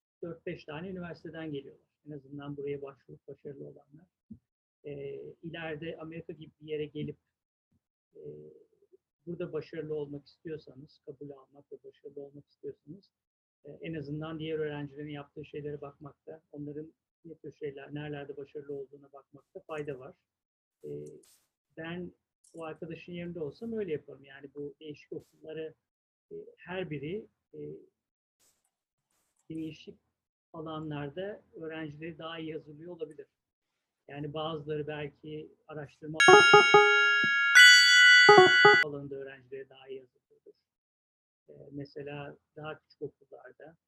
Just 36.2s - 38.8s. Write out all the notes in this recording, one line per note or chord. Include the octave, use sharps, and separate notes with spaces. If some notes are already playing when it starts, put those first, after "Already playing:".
Already playing: F6 G#6 C#7 F7
F#4
G#4
G#4
G#4
F#6 B6 F#7
G#4
F#4
G#4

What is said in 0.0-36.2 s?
4-5 tane üniversiteden geliyorlar. En azından buraya başvurup başarılı olanlar. E, ileride Amerika gibi bir yere gelip e, burada başarılı olmak istiyorsanız, kabul almak ve başarılı olmak istiyorsanız e, en azından diğer öğrencilerin yaptığı şeylere bakmakta, onların ne tür şeyler, nerelerde başarılı olduğuna bakmakta fayda var. E, ben o arkadaşın yerinde olsam öyle yaparım. Yani bu değişik okulları e, her biri e, değişik alanlarda öğrencileri daha iyi hazırlıyor olabilir. Yani bazıları belki araştırma